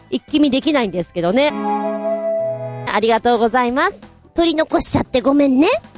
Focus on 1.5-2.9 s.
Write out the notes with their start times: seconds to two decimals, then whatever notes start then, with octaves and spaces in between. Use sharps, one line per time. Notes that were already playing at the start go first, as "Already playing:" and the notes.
Already playing: G#3 C#4 E4 G#4
1.63 G#5
1.83 E5
2.03 E5
2.41 B2 B3 G#4